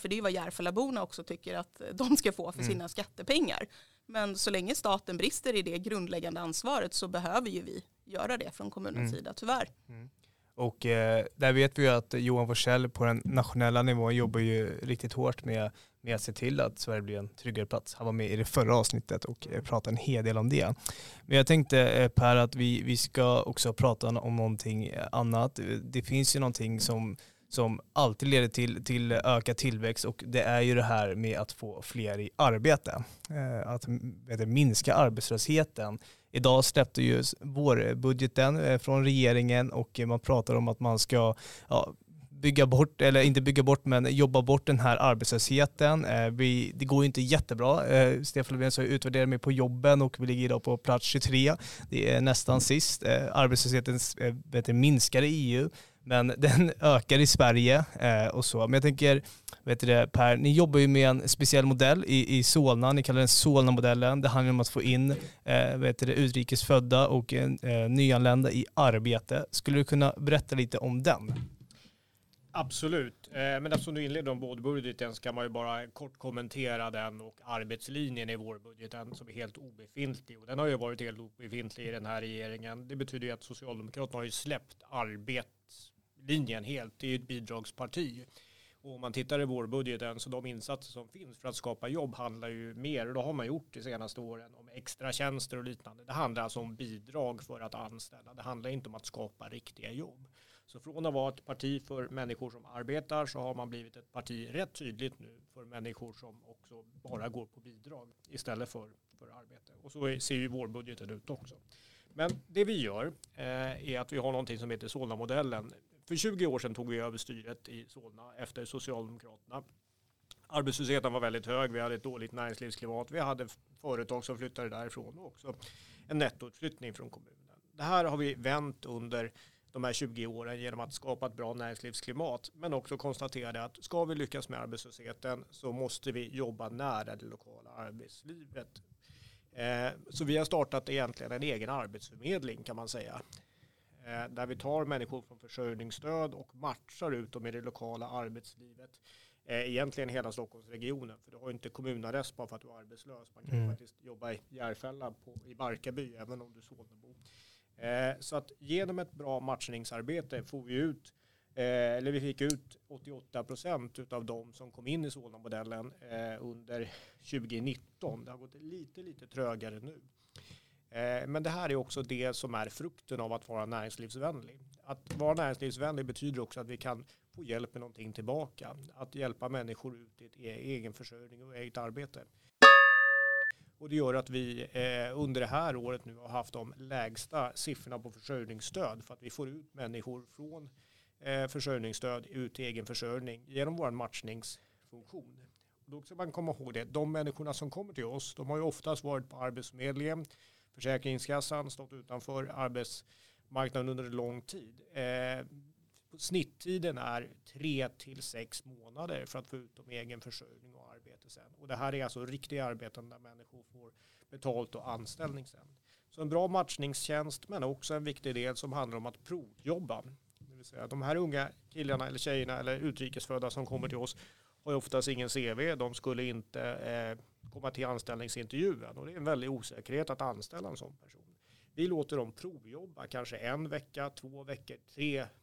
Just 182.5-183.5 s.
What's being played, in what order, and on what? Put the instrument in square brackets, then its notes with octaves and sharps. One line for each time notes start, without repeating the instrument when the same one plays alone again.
[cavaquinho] C#5 D#6 [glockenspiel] A6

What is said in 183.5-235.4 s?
Och det gör att vi eh, under det här året nu har haft de lägsta siffrorna på försörjningsstöd för att vi får ut människor från eh, försörjningsstöd ut till egen försörjning genom vår matchningsfunktion. Och då ska man komma ihåg det, de människorna som kommer till oss, de har ju oftast varit på Arbetsförmedlingen, Försäkringskassan stått utanför arbetsmarknaden under lång tid. Eh, snitttiden är tre till sex månader för att få ut dem i egen försörjning och arbete sen. Och det här är alltså riktiga arbeten där människor får betalt och anställning sen. Så en bra matchningstjänst men också en viktig del som handlar om att provjobba. Det vill säga de här unga killarna eller tjejerna eller utrikesfödda som kommer till oss har ju oftast ingen CV. De skulle inte eh, komma till anställningsintervjun och det är en väldig osäkerhet att anställa en sån person. Vi låter dem provjobba kanske en vecka, två veckor, tre,